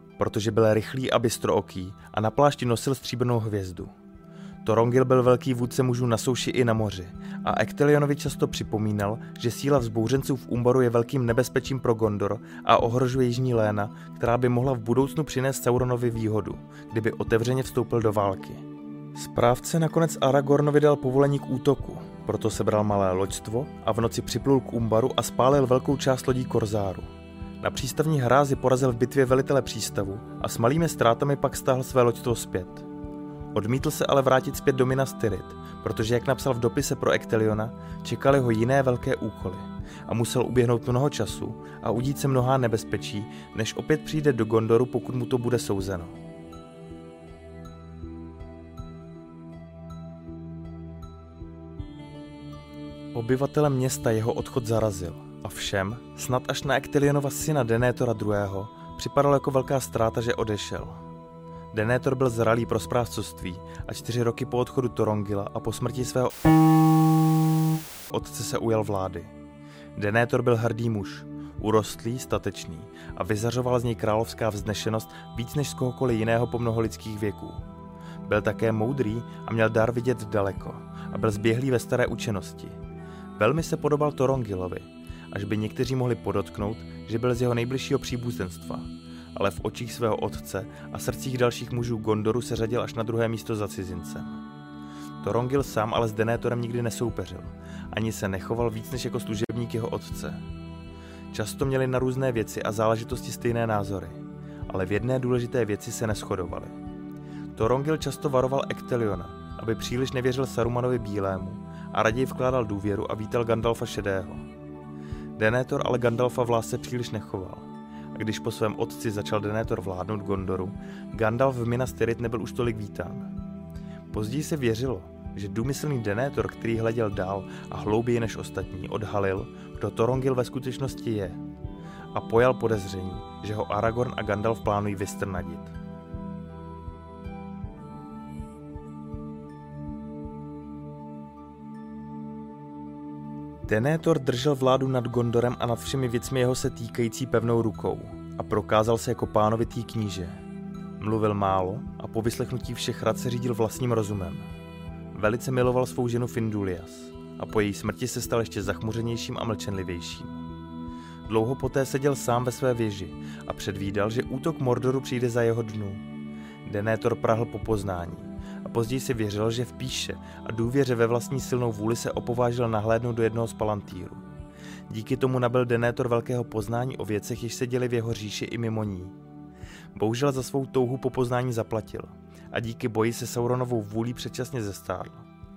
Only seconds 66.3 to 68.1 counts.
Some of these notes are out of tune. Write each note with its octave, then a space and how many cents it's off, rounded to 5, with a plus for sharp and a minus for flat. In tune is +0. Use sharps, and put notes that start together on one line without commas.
D#3 +35